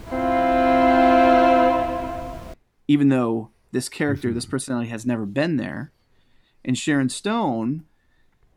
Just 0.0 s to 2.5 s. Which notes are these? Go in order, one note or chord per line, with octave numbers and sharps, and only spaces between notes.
C4 E4 F4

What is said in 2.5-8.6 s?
even though this character, this personality has never been there. And Sharon Stone,